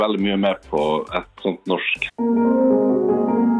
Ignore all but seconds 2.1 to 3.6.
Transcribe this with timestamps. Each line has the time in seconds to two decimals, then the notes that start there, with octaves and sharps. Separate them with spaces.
2.18 A#3 A#4
2.32 G#3 A#4
2.44 C4 C5
2.70 C3 G#3 G#4
2.89 F#4
3.08 F#3 G#3 A#3 G#4
3.28 A#3 A#4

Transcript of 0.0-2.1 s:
veldig mye med på et sånt norsk